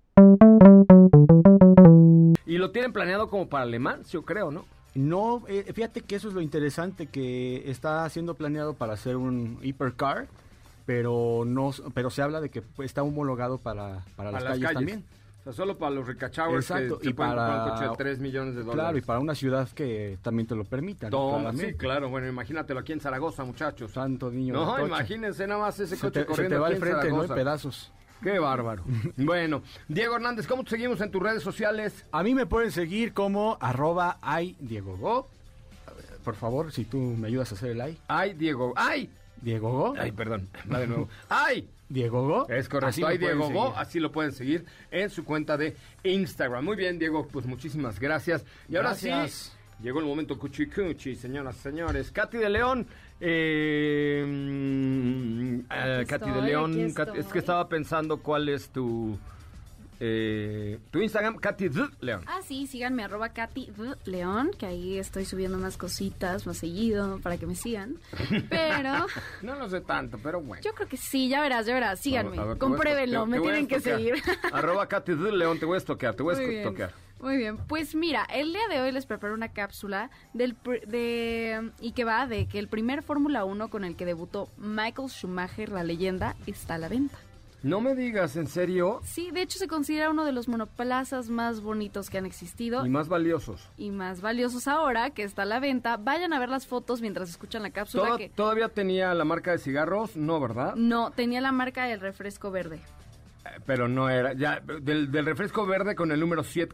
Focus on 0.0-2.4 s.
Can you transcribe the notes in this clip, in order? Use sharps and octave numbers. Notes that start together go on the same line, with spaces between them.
G3
A3
F#3
G3
F#3
D3
E3
G3
F#3
F#3
E3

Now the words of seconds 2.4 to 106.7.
Y lo tienen planeado como para Le Mans, yo creo, ¿no? No, eh, fíjate que eso es lo interesante que está siendo planeado para hacer un hipercar, pero no, pero se habla de que está homologado para, para, las, calles, también. O sea, solo para los ricachowers Exacto, que se y para- un coche de 3 millones de dólares. Claro, y para una ciudad que también te lo permita. ¿no? Toma, sí, claro. Bueno, imagínatelo aquí en Zaragoza, muchachos. Santo niño. No, imagínense nada más ese Se coche te, se corriendo te va al en frente, ¿no? En pedazos. Qué bárbaro. bueno, Diego Hernández, ¿cómo te seguimos en tus redes sociales? A mí me pueden seguir como arroba ay Diego Go. Por favor, si tú me ayudas a hacer el ay. Ay, Diego. ¡Ay! Diego Go. Ay, perdón. Va de nuevo. ¡Ay! Diego Go. Es correcto. Así Ay, Diego Go, así lo pueden seguir en su cuenta de Instagram. Muy bien, Diego, pues muchísimas gracias. Y ahora Gracias. sí, llegó el momento cuchi cuchi, señoras y señores. Katy de León, eh, eh, Katy de León, es que estaba pensando cuál es tu, eh, tu Instagram, Katy León. Ah, sí, síganme, arroba Katy. León, que ahí estoy subiendo más cositas más seguido para que me sigan. Pero No lo sé tanto, pero bueno. yo creo que sí, ya verás, ya verás, síganme, A ver, a compruébenlo, me a tienen que seguir. Arroba Katy León, te voy a estoquear, te voy a Muy bien. estoquear. Muy bien, pues mira, el día de hoy les preparo una cápsula del de y que va de que el primer Fórmula 1 con el que debutó Michael Schumacher, la leyenda, está a la venta. No me digas, ¿en serio? Sí, de hecho se considera uno de los monoplazas más bonitos que han existido Y más valiosos. y más valiosos ahora que está a la venta. Vayan a ver las fotos mientras escuchan la cápsula Toda- que ¿Todavía tenía la marca de cigarros? No, ¿verdad? no tenía la marca del refresco verde. Eh, Pero no era. Ya, del, del refresco verde con el número 7.